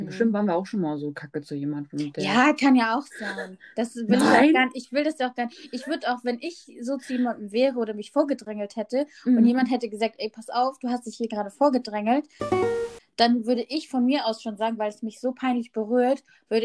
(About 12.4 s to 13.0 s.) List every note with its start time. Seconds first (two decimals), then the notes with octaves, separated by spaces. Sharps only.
12.41 D5
12.52 F#4
12.62 A#4